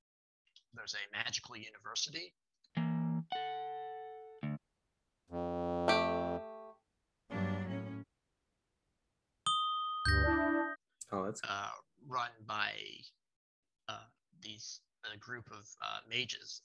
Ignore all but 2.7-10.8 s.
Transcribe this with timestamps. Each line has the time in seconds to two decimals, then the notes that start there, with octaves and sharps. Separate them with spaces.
2.77 E3 A#3
3.32 A4 F#5
4.43 D2
5.30 F2
5.88 A3 G4
7.30 G2 F#3 A#3 D4
7.67 A2 C#4
9.46 D#6 G7
10.05 D2 G2 G6 A#6
10.23 D4 E4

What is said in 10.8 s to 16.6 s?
Oh, that's uh, run by uh, these a group of uh, mages.